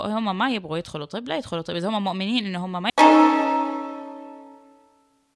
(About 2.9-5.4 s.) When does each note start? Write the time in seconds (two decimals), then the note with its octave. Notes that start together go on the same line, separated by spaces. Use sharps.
2.98 C#4 D#4 A4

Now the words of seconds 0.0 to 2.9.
هم ما يبغوا يدخلوا طب لا يدخلوا طب. إذا هم مؤمنين ان هم ما